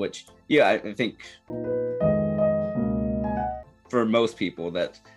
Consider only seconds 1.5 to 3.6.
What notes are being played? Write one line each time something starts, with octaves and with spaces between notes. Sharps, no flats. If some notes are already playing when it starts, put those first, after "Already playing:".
Already playing: A#2 F3 B3 D#4
B4
F2 D#3 G#3 B3 D#5
D#5
C#2 B2 A#3 C#4
G#5
F#5